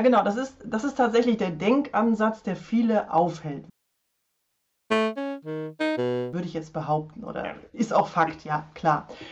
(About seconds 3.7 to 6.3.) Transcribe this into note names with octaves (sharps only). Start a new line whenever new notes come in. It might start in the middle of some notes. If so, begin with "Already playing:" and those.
A3
C#4
D#3
D#4
B2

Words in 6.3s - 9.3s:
würde ich jetzt behaupten. Oder ist auch Fakt, ja, klar.